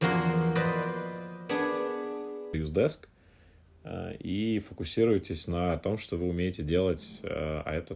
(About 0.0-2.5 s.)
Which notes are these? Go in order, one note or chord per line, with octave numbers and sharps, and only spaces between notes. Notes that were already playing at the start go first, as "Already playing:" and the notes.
E2 F3 A#3 F#4 A#4 C6
B4 C5 D5 D#5
B3 D4 G#4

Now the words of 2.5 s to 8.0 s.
Usedesk, и фокусируйтесь на том, что вы умеете делать, а это